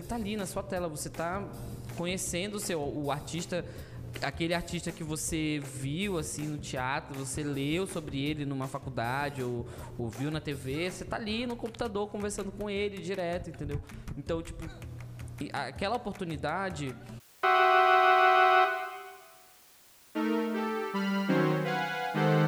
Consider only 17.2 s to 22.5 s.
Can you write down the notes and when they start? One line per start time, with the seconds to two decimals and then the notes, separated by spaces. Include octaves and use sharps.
17.43 F#4 G4 E5 F#5 C6 D#6
20.15 A3 D#4 A#4
20.54 G4 A4
20.93 G3 B5 F6
21.28 D#3 F#3 C4 C#4 C5 C#5
21.64 B4 F5 F#5 G#5
22.14 D#3 G#3 G4 A4 C5 F#5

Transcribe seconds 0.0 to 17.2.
tá ali na sua tela. Você tá conhecendo o seu o artista aquele artista que você viu assim no teatro, você leu sobre ele numa faculdade ou, ou viu na TV, você tá ali no computador conversando com ele direto, entendeu? Então, tipo, aquela oportunidade